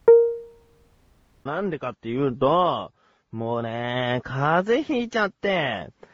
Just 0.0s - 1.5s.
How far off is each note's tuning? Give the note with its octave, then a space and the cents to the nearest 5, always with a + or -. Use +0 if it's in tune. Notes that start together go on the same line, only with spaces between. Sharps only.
A#4 +0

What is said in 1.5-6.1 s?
なんでかっていうと、もうね、風邪ひいちゃって、